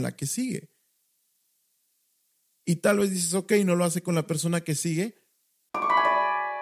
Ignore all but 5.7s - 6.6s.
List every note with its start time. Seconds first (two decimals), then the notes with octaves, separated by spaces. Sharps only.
5.74 D6
5.82 C#6
5.90 B5
5.97 G#5
6.05 D5